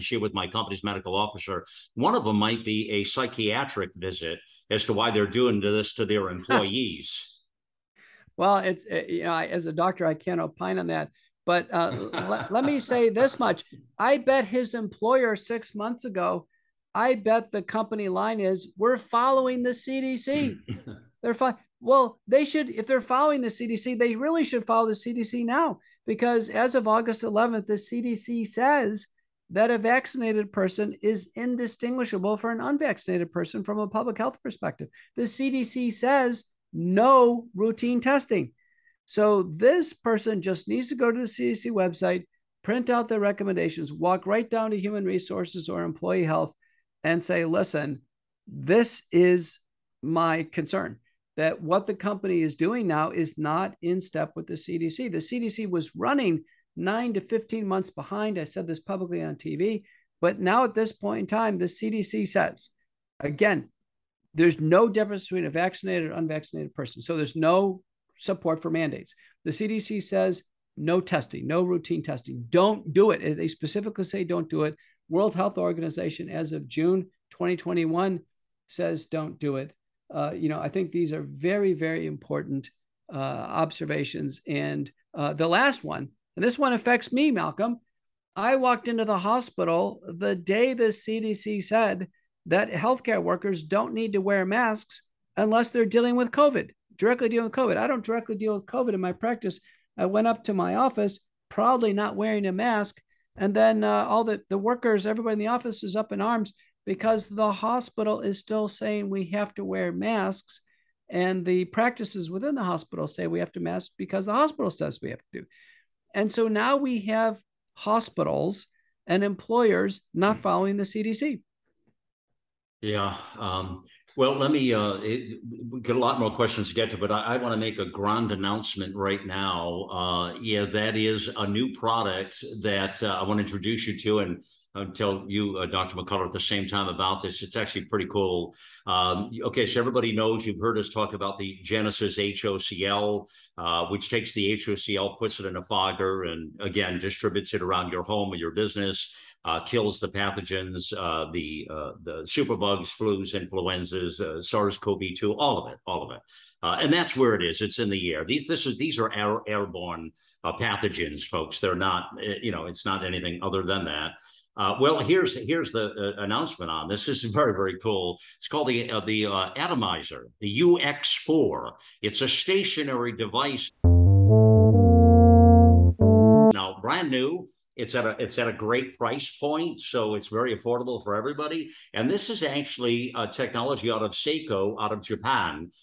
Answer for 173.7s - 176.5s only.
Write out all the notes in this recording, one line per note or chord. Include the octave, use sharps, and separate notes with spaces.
F2
G2
A2 A3
G2
A2
G2 A#3
F2
G2 A3
A2
D3